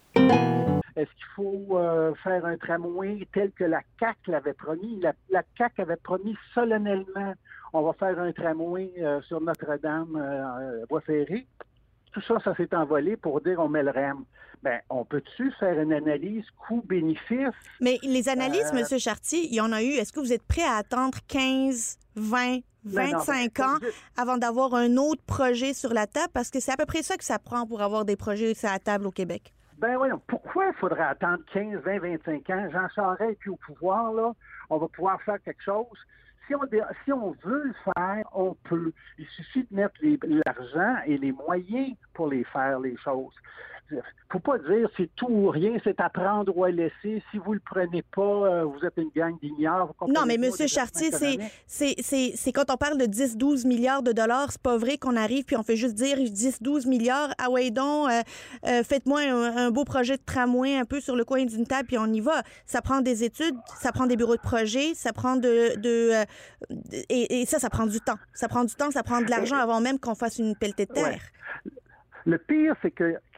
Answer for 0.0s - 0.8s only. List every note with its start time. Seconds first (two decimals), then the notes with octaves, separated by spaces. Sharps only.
0.16 D#2 G3 C4 A#4
0.29 B2 E3 A#3 B3 G#5
0.66 F#2 D3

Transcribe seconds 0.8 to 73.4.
Est-ce qu'il faut euh, faire un tramway tel que la CAC l'avait promis? La, la CAC avait promis solennellement, on va faire un tramway euh, sur Notre-Dame, euh, voie ferrée. Tout ça, ça s'est envolé pour dire on met le REM. Ben, on peut-tu faire une analyse coût-bénéfice? Mais les analyses, M. Chartier, il y en a eu. Est-ce que vous êtes prêt à attendre 15, 20, 25 ans avant d'avoir un autre projet sur la table? Parce que c'est à peu près ça que ça prend pour avoir des projets sur la table au Québec. Ben voyons, pourquoi il faudrait attendre 15, 20, 25 ans? Jean Charest est plus au pouvoir, là. On va pouvoir faire quelque chose si on, si on veut le faire, on peut. Il suffit de mettre l'argent et les moyens pour les faire, les choses. Faut pas dire c'est tout ou rien, c'est à prendre ou à laisser. Si vous le prenez pas, euh, vous êtes une gang d'ignares. Non, mais Monsieur Chartier, c'est c'est quand on parle de 10-12 milliards de dollars, c'est pas vrai qu'on arrive puis on fait juste dire 10-12 milliards. Ah ouais donc, euh, euh, faites-moi un, beau projet de tramway un peu sur le coin d'une table puis on y va. Ça prend des études, ça prend des bureaux de projet, ça prend de, de et, ça, ça prend du temps. Ça prend du temps, ça prend de l'argent avant même qu'on fasse une pelletée de terre. Le pire, c'est que